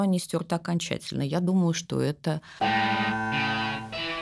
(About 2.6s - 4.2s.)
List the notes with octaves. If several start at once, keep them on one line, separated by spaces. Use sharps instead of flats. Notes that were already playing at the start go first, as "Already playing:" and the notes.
A2 G3 G#3 G5
C#3
E3 E5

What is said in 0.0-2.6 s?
они стерты окончательно. Я думаю, что это